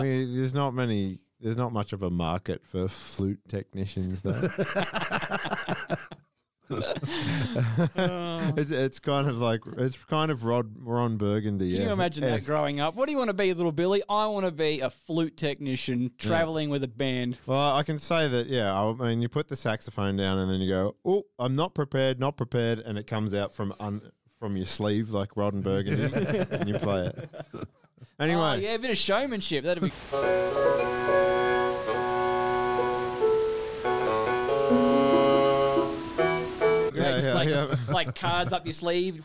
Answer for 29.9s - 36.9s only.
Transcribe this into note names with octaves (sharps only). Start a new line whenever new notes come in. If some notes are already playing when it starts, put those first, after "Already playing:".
C#3
B2 C#5
C#3
C#5
B4
B2
C#5
A2
B2
B4
A4
B2
B2
A2
B2
C#3 A4
B3
C#4
E4
E4
E4
E3 F#4
E3 A4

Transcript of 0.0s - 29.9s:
mean, there's not many. There's not much of a market for flute technicians, though. it's it's kind of like it's kind of Rod Ron Burgundy. Can you yeah. imagine that growing up? What do you want to be, little Billy? I want to be a flute technician traveling with a band. Well, I can say that. Yeah, I mean, you put the saxophone down and then you go, "Oh, I'm not prepared, not prepared," and it comes out from un, from your sleeve like Rod and Burgundy, and you play it. Anyway, Oh, yeah, a bit of showmanship. That'd be